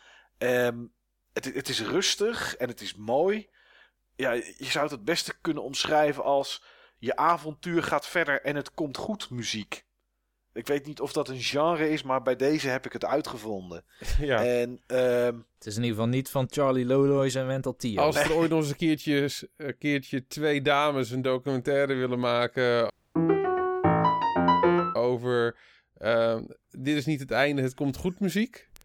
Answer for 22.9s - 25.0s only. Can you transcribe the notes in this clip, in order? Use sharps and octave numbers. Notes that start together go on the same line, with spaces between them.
E3
G4
F#4
F#4
A1
B5
A#5
F2
B5
F3
E6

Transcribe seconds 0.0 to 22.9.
Um, het, het is rustig en het is mooi. Ja, je zou het het beste kunnen omschrijven als je avontuur gaat verder en het komt goed muziek. Ik weet niet of dat een genre is, maar bij deze heb ik het uitgevonden. Ja. En, uh, het is in ieder geval niet van Charlie Lolois en Mental Tio. Als er ooit nog eens een keertje, een keertje twee dames een documentaire willen maken